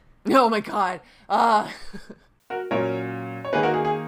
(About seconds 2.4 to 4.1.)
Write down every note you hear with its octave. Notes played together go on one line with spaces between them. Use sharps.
F#4 A#4
A#2 F#3 C#4 A#4 C#5
C#5
D#3 A#3 D#4 G#4 B4
F#4 A#4
G#4
G#4